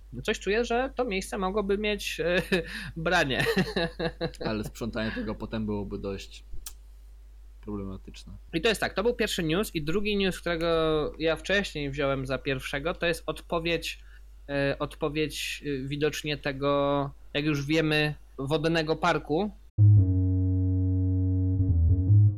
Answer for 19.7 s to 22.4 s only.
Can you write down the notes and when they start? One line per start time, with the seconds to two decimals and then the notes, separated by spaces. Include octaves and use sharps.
19.78 G#2
19.97 F#2
21.59 F#2
21.69 E2
21.89 F#2
22.07 G#2